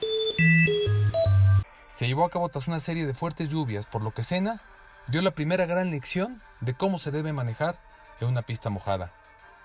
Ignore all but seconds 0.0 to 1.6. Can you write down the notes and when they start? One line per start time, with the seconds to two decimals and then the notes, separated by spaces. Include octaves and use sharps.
0.02 A4
0.39 E3
0.67 G#4
0.86 G#2
1.14 E5
1.26 G2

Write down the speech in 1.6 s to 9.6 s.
se llevó a cabo tras una serie de fuertes lluvias, por lo que Senna dio la primera gran lección de cómo se debe manejar en una pista mojada.